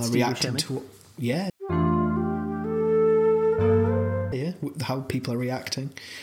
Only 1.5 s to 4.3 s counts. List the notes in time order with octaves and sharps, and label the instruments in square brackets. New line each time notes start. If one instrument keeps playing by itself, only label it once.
[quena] G4
[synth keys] F2 E3 A3 D4 [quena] F4
[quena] G4
A4
A#4
[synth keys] G2 F3 A#3 [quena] A4
[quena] C5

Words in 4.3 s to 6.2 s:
yeah how people are reacting